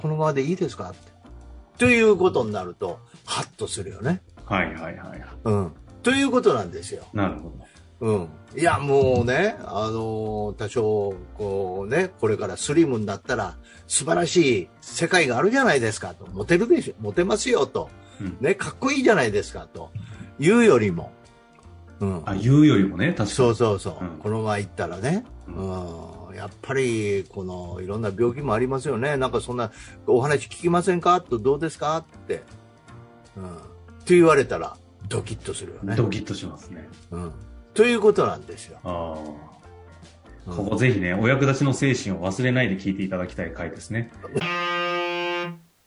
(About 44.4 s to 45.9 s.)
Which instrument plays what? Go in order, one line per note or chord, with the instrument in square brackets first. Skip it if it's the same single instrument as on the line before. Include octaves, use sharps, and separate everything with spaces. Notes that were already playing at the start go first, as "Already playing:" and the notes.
[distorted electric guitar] F3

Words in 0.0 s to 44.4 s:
このままでいいですかって。ということになるとハッとするよね、はいはいはい。うん、ということなんですよ、なるほど。うん、いやもうね、あのー多少こうねこれからスリムになったら素晴らしい世界があるじゃないですかと。モテるでしょモテますよと、うん。ね、かっこいいじゃないですかと。いうよりも、うん、あ、言うよりもね、確かに。そうそうそう、うんこのまま行ったらね、ううんやっぱりこのいろんな病気もありますよね、なんかそんなお話聞きませんか？とどうですか？って、うん、って言われたらドキッとするよね。ドキッとしますね。うん、ということなんですよ。ああ。うんここぜひね、お役立ちの精神を忘れないで聞いていただきたい回ですね。